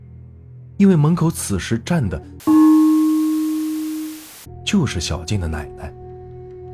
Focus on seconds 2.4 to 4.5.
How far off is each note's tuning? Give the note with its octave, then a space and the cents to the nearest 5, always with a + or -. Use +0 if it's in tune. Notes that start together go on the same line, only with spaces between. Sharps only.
D#4 +0 C#6 -35